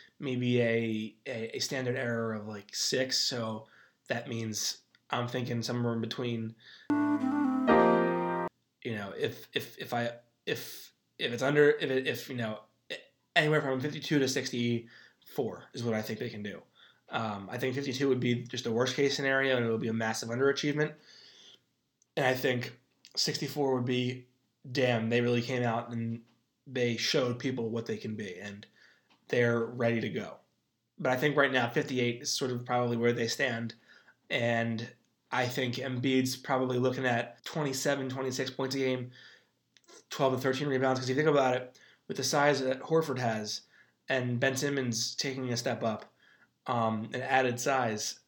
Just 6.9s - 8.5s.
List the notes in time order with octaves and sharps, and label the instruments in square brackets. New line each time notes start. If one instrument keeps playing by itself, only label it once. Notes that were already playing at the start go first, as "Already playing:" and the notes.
Already playing: [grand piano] A2 [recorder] D4
[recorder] C4
D4
C4
[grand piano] F3 C4 G4 A#4 D#5 [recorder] A#3